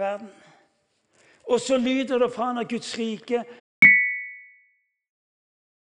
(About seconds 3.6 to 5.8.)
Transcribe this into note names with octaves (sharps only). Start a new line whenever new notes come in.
B6 C#7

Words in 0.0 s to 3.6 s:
verden. Og så lyder det fra når Guds rike